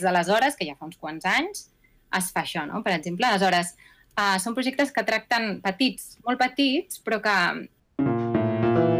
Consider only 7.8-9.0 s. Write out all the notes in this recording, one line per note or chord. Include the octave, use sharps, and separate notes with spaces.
C#3
A#2
A2
A#2
E3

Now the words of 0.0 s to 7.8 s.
d'aleshores, que ja fa uns quants anys, es fa això, no? Per exemple, aleshores, uh, són projectes que tracten petits, molt petits, però que,